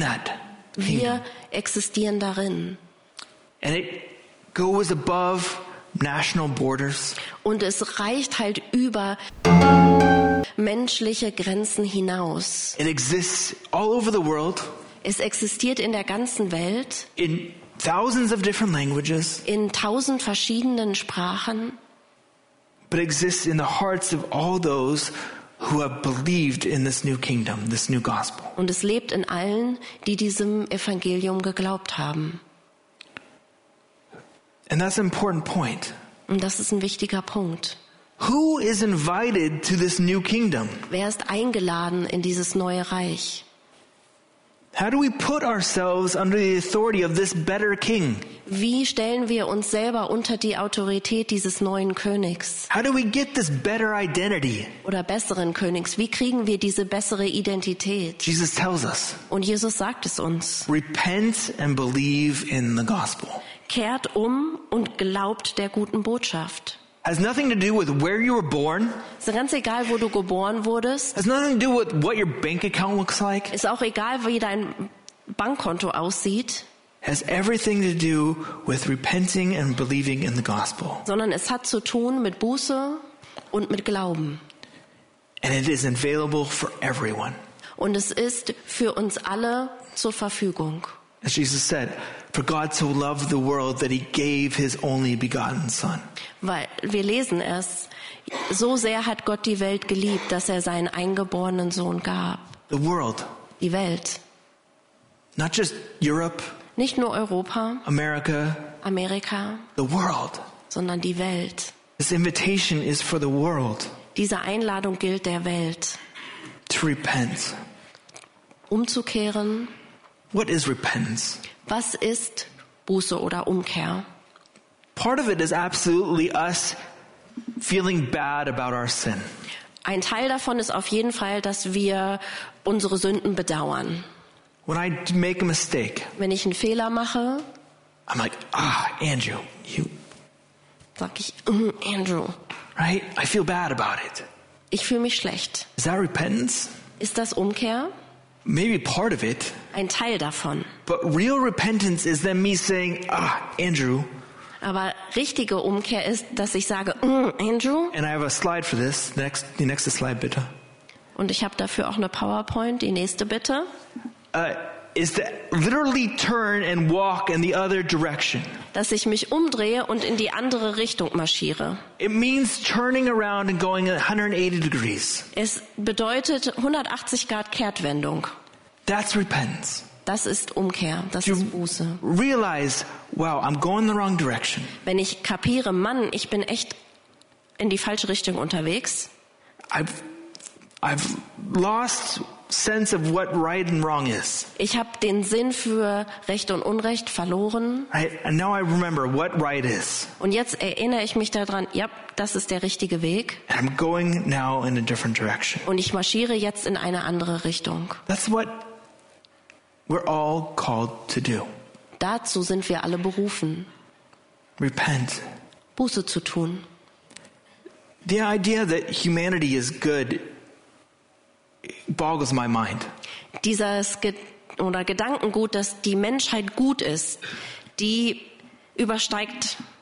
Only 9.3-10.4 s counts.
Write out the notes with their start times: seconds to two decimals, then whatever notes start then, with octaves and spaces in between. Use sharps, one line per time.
9.45 F2
9.61 C#4
10.00 G5